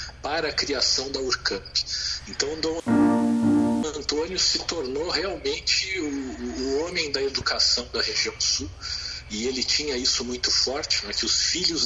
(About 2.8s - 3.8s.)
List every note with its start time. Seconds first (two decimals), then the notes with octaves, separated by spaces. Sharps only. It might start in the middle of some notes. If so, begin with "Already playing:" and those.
2.86 A#2 A#3 D4
3.42 A#2 A#3 D4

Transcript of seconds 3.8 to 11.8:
Antônio se tornou realmente o, o homem da educação da região sul e ele tinha isso muito forte, né, que os filhos